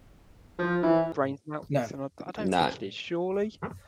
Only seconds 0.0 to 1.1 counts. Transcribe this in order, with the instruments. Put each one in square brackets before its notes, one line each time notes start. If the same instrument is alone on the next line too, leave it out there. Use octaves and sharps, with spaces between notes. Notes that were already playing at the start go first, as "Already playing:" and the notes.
[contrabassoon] F3
E3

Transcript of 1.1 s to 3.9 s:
brains out, No. and I, I don't No. think it is. Surely,